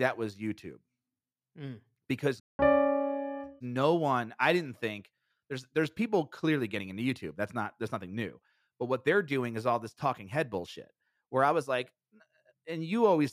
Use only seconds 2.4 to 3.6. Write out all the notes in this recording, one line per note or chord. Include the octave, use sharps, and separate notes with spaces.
C#4 D5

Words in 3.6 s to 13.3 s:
no one I didn't think there's there's people clearly getting into YouTube. That's not that's nothing new. But what they're doing is all this talking head bullshit. Where I was like, and you always